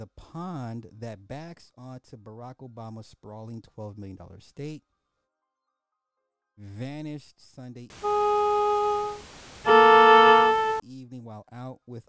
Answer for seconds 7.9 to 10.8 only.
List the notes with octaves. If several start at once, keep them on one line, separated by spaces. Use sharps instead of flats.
G#4
A#3 A4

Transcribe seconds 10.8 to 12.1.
evening while out with